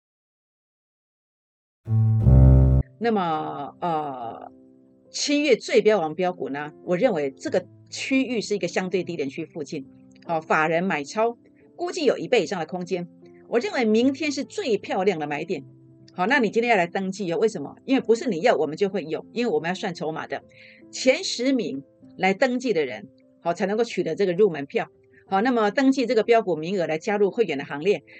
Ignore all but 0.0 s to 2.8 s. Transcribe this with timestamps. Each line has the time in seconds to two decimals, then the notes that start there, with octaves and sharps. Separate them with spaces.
1.86 A2
2.22 C2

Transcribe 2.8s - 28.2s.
那么呃。七月最标王标股呢？我认为这个区域是一个相对低点区附近，好，法人买超估计有一倍以上的空间。我认为明天是最漂亮的买点。好，那你今天要来登记哦？为什么？因为不是你要我们就会有，因为我们要算筹码的。前十名来登记的人，好才能够取得这个入门票。好，那么登记这个标股名额来加入会员的行列。